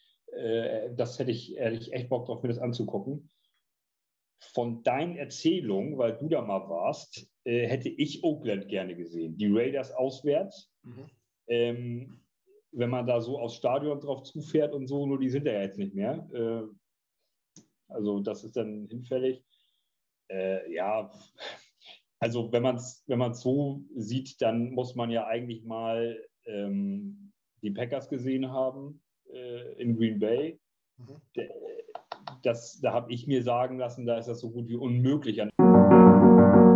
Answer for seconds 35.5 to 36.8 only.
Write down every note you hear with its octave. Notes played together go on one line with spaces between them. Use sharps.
F#3 A#3
G2
F#3 A#3
G2
F#3 A#3
G2
F#3 A#3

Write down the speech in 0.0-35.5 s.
äh, das hätte ich, hätte ich echt Bock drauf, mir das anzugucken. Von deinen Erzählungen, weil du da mal warst, äh, hätte ich Oakland gerne gesehen. Die Raiders auswärts. Mhm. Ähm, wenn man da so aufs Stadion drauf zufährt und so, nur die sind ja jetzt nicht mehr. Äh, also das ist dann hinfällig äh, ja, also wenn man es wenn so sieht, dann muss man ja eigentlich mal ähm, die Packers gesehen haben äh, in Green Bay. Mhm. Das, da habe ich mir sagen lassen, da ist das so gut wie unmöglich, an